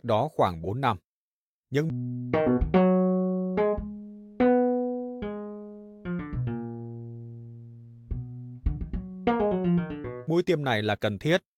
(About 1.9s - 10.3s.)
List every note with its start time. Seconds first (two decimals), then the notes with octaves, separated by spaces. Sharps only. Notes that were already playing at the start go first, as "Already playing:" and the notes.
Already playing: B2
2.33 D#3
2.46 B2
2.61 D#3
2.74 F#3
3.57 G#3
3.77 G#3
4.40 B3
5.22 G#3
6.05 F3
6.19 D3
6.33 B2
6.47 A#2
8.11 B2
8.66 D3
8.81 D#3
8.93 F#3
9.27 A#3
9.40 G#3
9.51 F#3
9.64 F3
9.77 D#3
9.90 D3
10.04 B2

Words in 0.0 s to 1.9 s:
đó khoảng 4 năm. Những